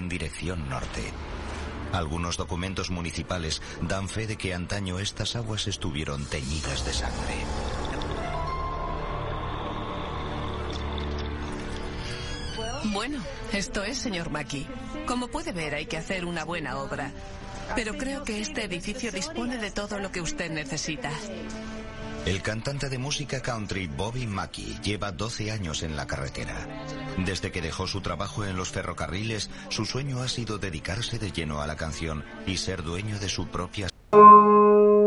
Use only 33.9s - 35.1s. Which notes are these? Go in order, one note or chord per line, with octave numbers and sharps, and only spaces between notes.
G#3